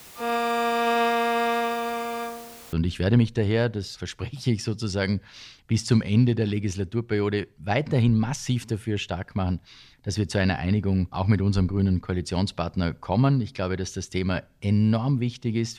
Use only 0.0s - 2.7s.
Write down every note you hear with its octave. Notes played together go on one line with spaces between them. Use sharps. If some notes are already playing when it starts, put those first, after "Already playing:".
A#3 D6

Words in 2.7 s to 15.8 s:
Und ich werde mich daher, das verspreche ich sozusagen, bis zum Ende der Legislaturperiode weiterhin massiv dafür stark machen, dass wir zu einer Einigung auch mit unserem grünen Koalitionspartner kommen. Ich glaube, dass das Thema enorm wichtig ist.